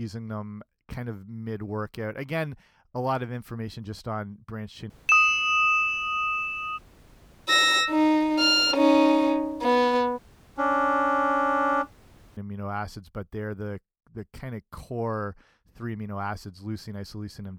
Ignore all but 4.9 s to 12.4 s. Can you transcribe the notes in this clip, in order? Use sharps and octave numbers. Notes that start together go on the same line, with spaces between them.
D#6 E7
E6 A#6
D#4
F6
C#4 D#4
B3
C#4 D4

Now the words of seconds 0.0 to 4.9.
using them kind of mid workout. Again, a lot of information just on branched chain